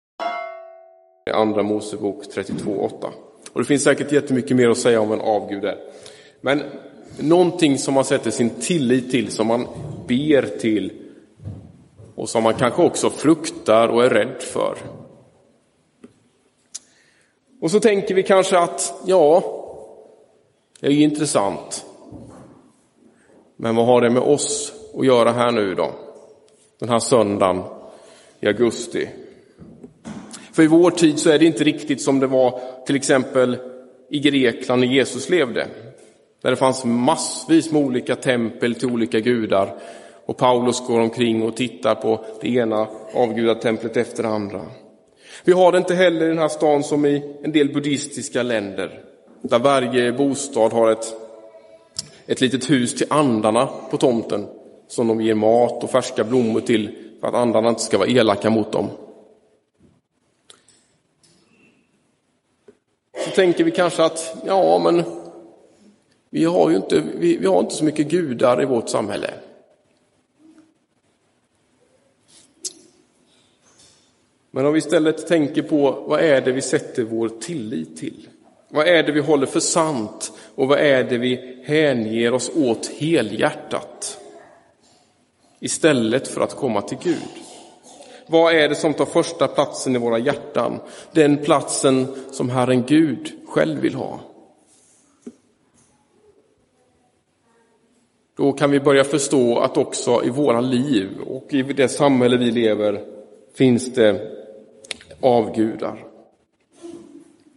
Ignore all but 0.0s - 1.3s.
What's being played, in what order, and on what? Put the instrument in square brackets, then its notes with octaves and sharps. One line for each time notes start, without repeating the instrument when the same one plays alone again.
[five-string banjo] F#4 E5 F5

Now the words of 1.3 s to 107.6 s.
i Andra Mosebok 32.8. Och det finns säkert jättemycket mer att säga om en avgud är. Men någonting som man sätter sin tillit till, som man ber till och som man kanske också fruktar och är rädd för. Och så tänker vi kanske att, ja, det är ju intressant. Men vad har det med oss att göra här nu då? Den här söndagen i augusti. För i vår tid så är det inte riktigt som det var till exempel i Grekland när Jesus levde. Där det fanns massvis med olika tempel till olika gudar. Och Paulus går omkring och tittar på det ena avgudatemplet efter det andra. Vi har det inte heller i den här stan som i en del buddhistiska länder. Där varje bostad har ett, ett litet hus till andarna på tomten. Som de ger mat och färska blommor till för att andarna inte ska vara elaka mot dem. Så tänker vi kanske att, ja men vi har ju inte, vi, vi har inte så mycket gudar i vårt samhälle. Men om vi istället tänker på vad är det vi sätter vår tillit till? Vad är det vi håller för sant och vad är det vi hänger oss åt helhjärtat? Istället för att komma till Gud. Vad är det som tar första platsen i våra hjärtan? Den platsen som Herren Gud själv vill ha. Då kan vi börja förstå att också i våra liv och i det samhälle vi lever finns det avgudar.